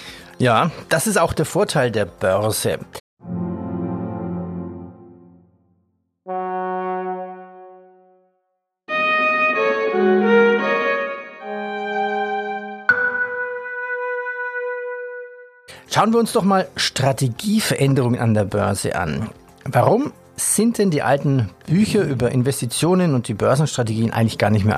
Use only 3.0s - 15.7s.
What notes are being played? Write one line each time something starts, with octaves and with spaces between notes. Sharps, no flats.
F#2 A2 F3 C4
F#3
D#5
A4 C#5
G#3 F#4
A#4
C#5 D#5
G#3 G5
B4 F#6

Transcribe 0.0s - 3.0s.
Ja, das ist auch der Vorteil der Börse.